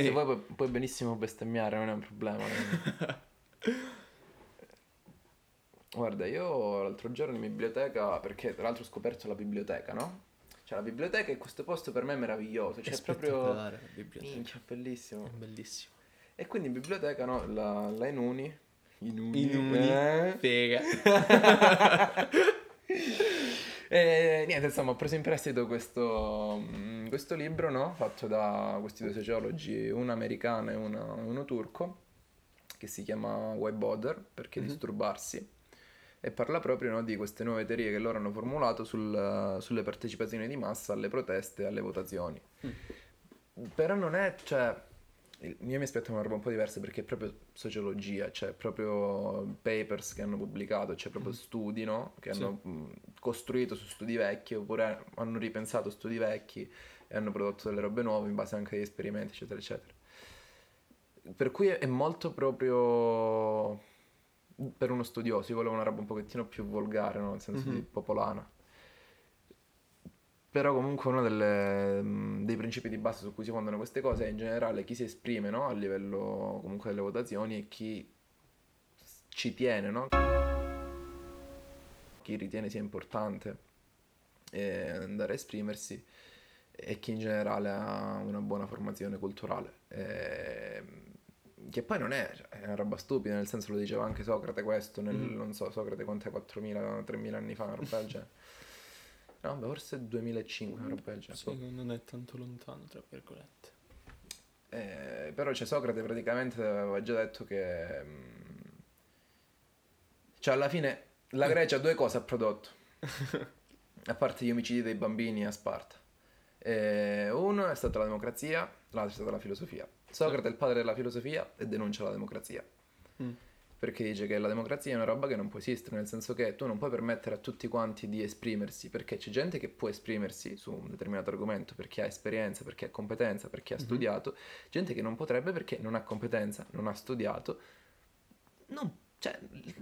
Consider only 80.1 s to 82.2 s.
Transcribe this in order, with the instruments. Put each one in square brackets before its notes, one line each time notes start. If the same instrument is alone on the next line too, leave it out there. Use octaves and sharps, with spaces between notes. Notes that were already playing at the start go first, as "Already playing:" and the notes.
[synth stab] C2 C#4 F4 C#5 E6